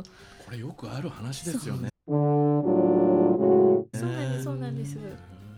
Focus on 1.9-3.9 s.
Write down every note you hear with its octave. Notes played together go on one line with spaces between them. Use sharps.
D3
D#2 A2 F#3 G3 D4 F4
F#2 A2 C#3 G#3 F#4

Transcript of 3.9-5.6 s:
そうなんですそうなんです